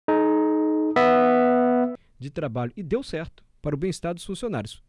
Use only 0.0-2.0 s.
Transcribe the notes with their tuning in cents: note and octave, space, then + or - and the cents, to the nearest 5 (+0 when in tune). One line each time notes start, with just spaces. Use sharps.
D#4 +0 G#4 +45
B3 +0 E5 +0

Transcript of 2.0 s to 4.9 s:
de trabalho e deu certo para o bem-estar dos funcionários.